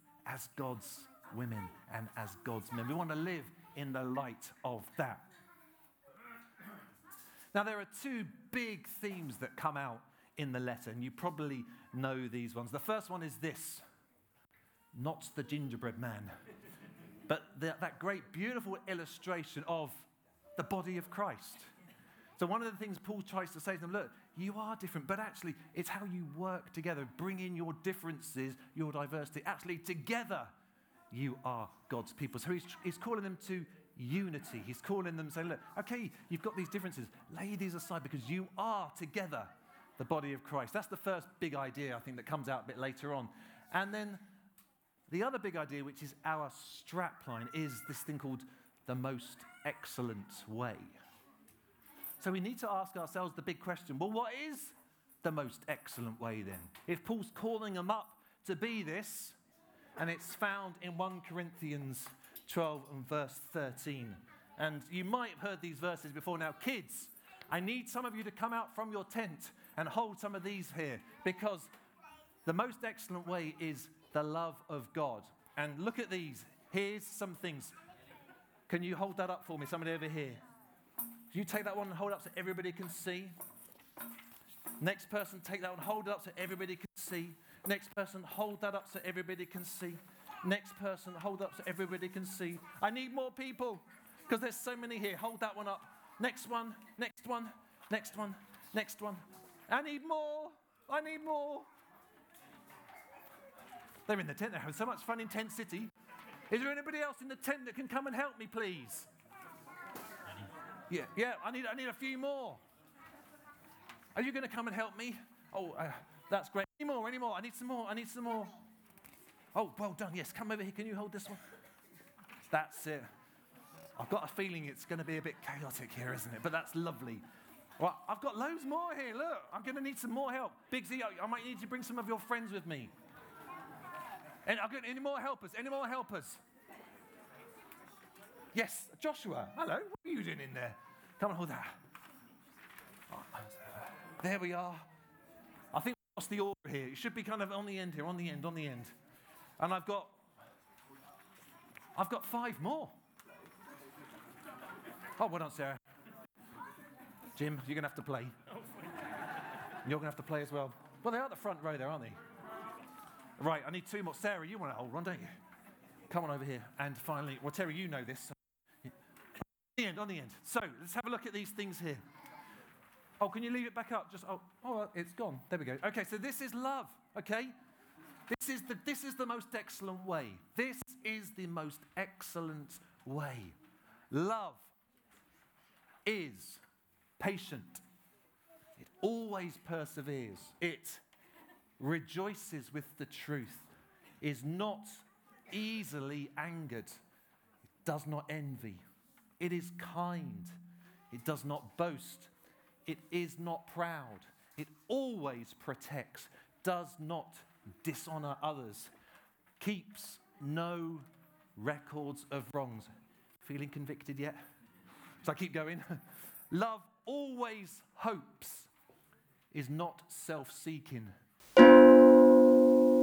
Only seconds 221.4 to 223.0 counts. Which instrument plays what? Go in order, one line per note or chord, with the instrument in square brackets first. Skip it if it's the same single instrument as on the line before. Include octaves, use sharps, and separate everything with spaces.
[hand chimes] B3 D4 F4 C5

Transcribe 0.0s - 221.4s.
as God's women and as God's men. We want to live in the light of that. Now, there are two big themes that come out in the letter, and you probably know these ones. The first one is this not the gingerbread man. But the, that great, beautiful illustration of the body of Christ. So, one of the things Paul tries to say to them look, you are different, but actually, it's how you work together. Bring in your differences, your diversity. Actually, together, you are God's people. So, he's, he's calling them to unity. He's calling them, saying, look, okay, you've got these differences. Lay these aside because you are together the body of Christ. That's the first big idea, I think, that comes out a bit later on. And then the other big idea, which is our strapline, is this thing called the most excellent way. So we need to ask ourselves the big question well, what is the most excellent way then? If Paul's calling them up to be this, and it's found in 1 Corinthians 12 and verse 13. And you might have heard these verses before. Now, kids, I need some of you to come out from your tent and hold some of these here because the most excellent way is the love of God. And look at these. Here's some things. Can you hold that up for me? Somebody over here. Do you take that one and hold it up so everybody can see? Next person, take that one, hold it up so everybody can see. Next person, hold that up so everybody can see. Next person, hold up so everybody can see. I need more people because there's so many here. Hold that one up. Next one, next one, next one, next one. I need more. I need more. They're in the tent. They're having so much fun in Tent City. Is there anybody else in the tent that can come and help me, please? Yeah, yeah. I need, I need a few more. Are you going to come and help me? Oh, uh, that's great. Any more? Any more? I need some more. I need some more. Oh, well done. Yes, come over here. Can you hold this one? That's it. I've got a feeling it's going to be a bit chaotic here, isn't it? But that's lovely. Well, I've got loads more here. Look, I'm going to need some more help. Big Z, I might need to bring some of your friends with me. And I've got any more helpers? Any more helpers? Yes, Joshua. Hello. What are you doing in there? Come and hold that. There we are. I think we lost the order here. It should be kind of on the end here, on the end, on the end. And I've got, I've got five more. Oh, well done, Sarah. Jim, you're going to have to play. You're going to have to play as well. Well, they're at the front row there, aren't they? Right, I need two more. Sarah, you want to hold one, don't you? Come on over here. And finally, well, Terry, you know this. On the end, on the end. So let's have a look at these things here. Oh, can you leave it back up? Just, oh, oh, it's gone. There we go. Okay, so this is love. okay? This is, the, this is the most excellent way. This is the most excellent way. Love is patient, it always perseveres, it rejoices with the truth, is not easily angered, it does not envy, it is kind, it does not boast, it is not proud, it always protects, does not dishonor others, keeps no records of wrongs. Feeling convicted yet? So I keep going. Love always hopes, is not self seeking,